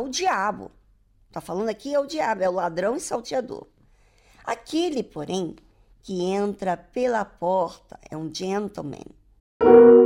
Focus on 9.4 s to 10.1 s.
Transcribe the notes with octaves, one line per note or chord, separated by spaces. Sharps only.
B3 F#4 A#4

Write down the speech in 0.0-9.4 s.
o diabo. Está falando aqui é o diabo, é o ladrão e salteador. Aquele, porém, que entra pela porta é um gentleman.